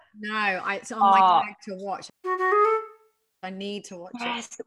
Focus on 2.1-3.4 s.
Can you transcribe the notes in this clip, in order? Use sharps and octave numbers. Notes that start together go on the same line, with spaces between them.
F#4
F#4
G#4
A4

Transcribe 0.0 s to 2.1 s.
No, I, it's on my oh, to watch.